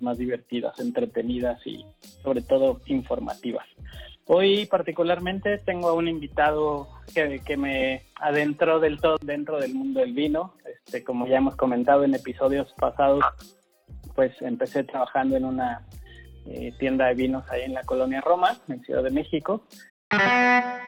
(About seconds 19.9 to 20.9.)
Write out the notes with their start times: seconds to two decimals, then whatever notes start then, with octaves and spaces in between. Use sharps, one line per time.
20.13 G#3
20.19 G3
20.26 B3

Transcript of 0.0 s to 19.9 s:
más divertidas, entretenidas y sobre todo informativas. Hoy particularmente tengo a un invitado que, que, me adentró del todo dentro del mundo del vino. Este, como ya hemos comentado en episodios pasados, pues empecé trabajando en una eh, tienda de vinos ahí en la colonia Roma, en Ciudad de México.